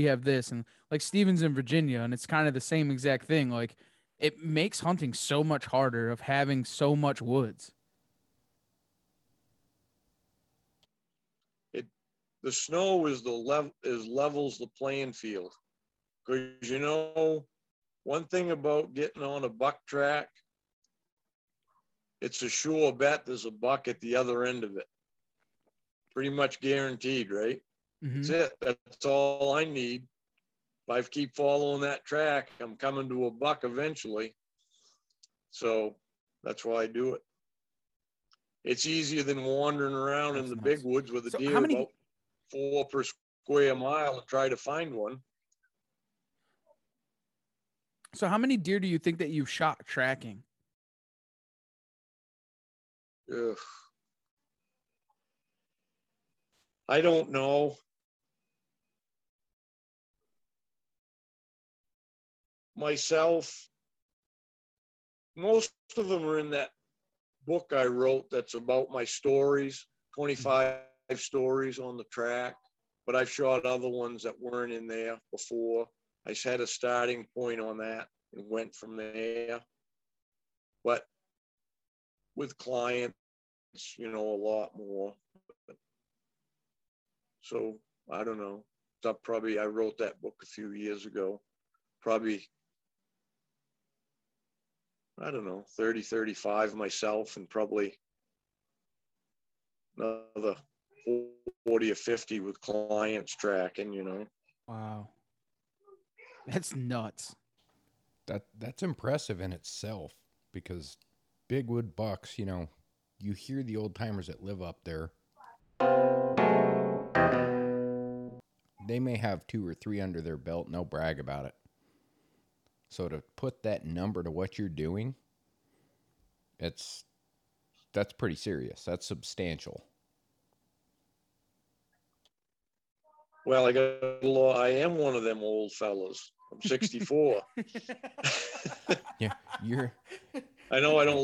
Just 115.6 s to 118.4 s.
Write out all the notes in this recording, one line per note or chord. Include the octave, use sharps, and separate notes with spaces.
C3 B3 C4 F4
C3 F#3 G#3 A3 B3 C#4
E2 C3 D#5 G5
B2 B3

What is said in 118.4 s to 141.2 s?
They may have two or three under their belt, no brag about it. So to put that number to what you're doing, it's that's pretty serious. That's substantial. Well, I got a law. I am one of them old fellas. I'm 64. Yeah, you're. I know I don't